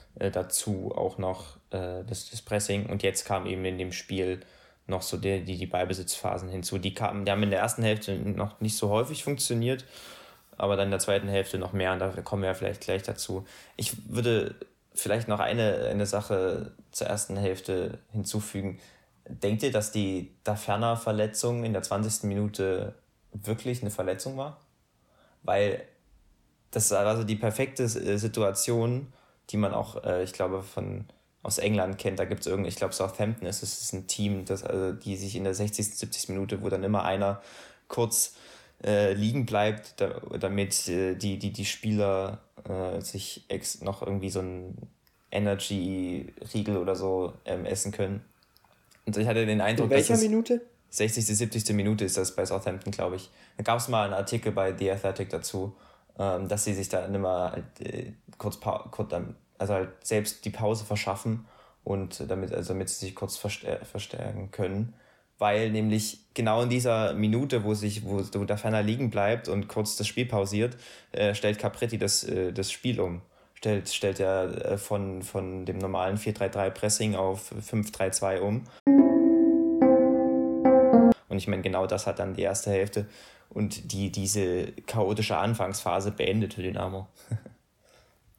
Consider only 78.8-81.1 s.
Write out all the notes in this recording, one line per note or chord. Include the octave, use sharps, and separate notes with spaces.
C#4
C4 E4
C4
C4
A#3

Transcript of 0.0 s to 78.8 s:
äh, dazu auch noch äh, das, das Pressing. Und jetzt kam eben in dem Spiel noch so die, die, die Beibesitzphasen hinzu. Die kamen, die haben in der ersten Hälfte noch nicht so häufig funktioniert, aber dann in der zweiten Hälfte noch mehr und da kommen wir ja vielleicht gleich dazu. Ich würde vielleicht noch eine, eine Sache zur ersten Hälfte hinzufügen. Denkt ihr, dass die Daferner-Verletzung in der 20. Minute wirklich eine Verletzung war? Weil das war also die perfekte Situation, die man auch, äh, ich glaube, von aus England kennt. Da gibt es irgendwie, ich glaube, Southampton ist es ist ein Team, das, also, die sich in der 60., 70. Minute, wo dann immer einer kurz äh, liegen bleibt, da, damit äh, die, die, die Spieler äh, sich ex noch irgendwie so ein Energy-Riegel oder so ähm, essen können. Und ich hatte den Eindruck, In welcher Minute? 60. 70. Minute ist das bei Southampton, glaube ich. Da gab es mal einen Artikel bei The Athletic dazu, ähm, dass sie sich dann immer halt, äh, kurz, kurz also halt selbst die Pause verschaffen und damit, also damit sie sich kurz verstär verstärken können. Weil nämlich genau in dieser Minute, wo sich, wo, der Ferner liegen bleibt und kurz das Spiel pausiert, äh, stellt Capretti das, äh, das Spiel um. Stellt, stellt er äh, von, von dem normalen 4-3-3 Pressing auf 5-3-2 um.